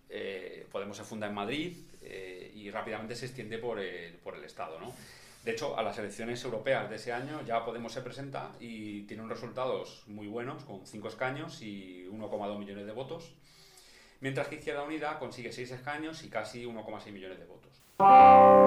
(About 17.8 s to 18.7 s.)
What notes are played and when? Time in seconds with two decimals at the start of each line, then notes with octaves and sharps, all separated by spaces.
18.00 G3
18.09 C4
18.18 G2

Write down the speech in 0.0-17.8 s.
eh, Podemos se funda en Madrid eh, y rápidamente se extiende por el, por el Estado, ¿no? De hecho, a las elecciones europeas de ese año ya Podemos se presenta y tiene unos resultados muy buenos, con 5 escaños y 1,2 millones de votos. Mientras que Izquierda Unida consigue 6 escaños y casi 1,6 millones de votos.